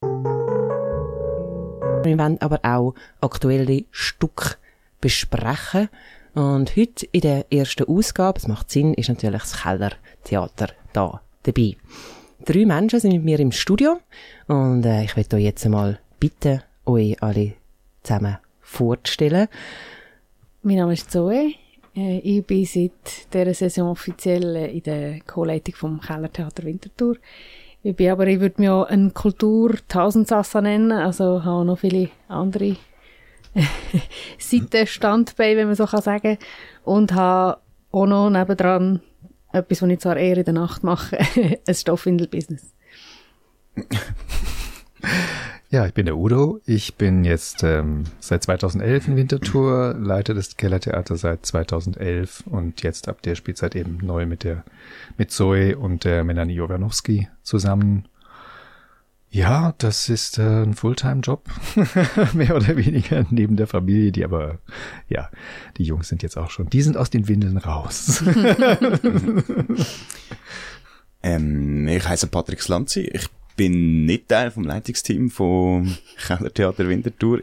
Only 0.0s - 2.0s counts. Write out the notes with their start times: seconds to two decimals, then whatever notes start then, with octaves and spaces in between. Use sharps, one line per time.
0.02 C3 G4 A4
0.25 G#4 A#4
0.40 A#4
0.48 G#3 A4 B4
0.70 B4 C#5
0.92 D2
1.38 F3
1.82 C3 B4 C#5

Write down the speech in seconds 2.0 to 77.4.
Wir wollen aber auch aktuelle Stück besprechen. Und heute in der ersten Ausgabe, es macht Sinn, ist natürlich das Kellertheater da dabei. Drei Menschen sind mit mir im Studio und äh, ich werde euch jetzt einmal bitten, euch alle zusammen vorzustellen. Mein Name ist Zoe. Äh, ich bin seit dieser Saison offiziell äh, in der Co-Leitung vom Kellertheater Winterthur. Ich bin aber, ich würde mich auch eine Kultur-Tausendsassa nennen, also habe noch viele andere Seitenstandbeine, wenn man so kann sagen Und habe auch noch nebendran etwas, was ich zwar eher in der Nacht mache, ein Stoffwindel-Business. Ja, ich bin der Udo. Ich bin jetzt ähm, seit 2011 in Winterthur, Leiter des Kellertheaters seit 2011 und jetzt ab der Spielzeit eben neu mit der mit Zoe und der Melanie Jovanowski zusammen. Ja, das ist äh, ein Fulltime-Job, mehr oder weniger, neben der Familie, die aber, ja, die Jungs sind jetzt auch schon, die sind aus den Windeln raus. ähm, ich heiße Patrick Slanzi, ich bin nicht Teil vom Leitungsteam vom Kellertheater Winterthur.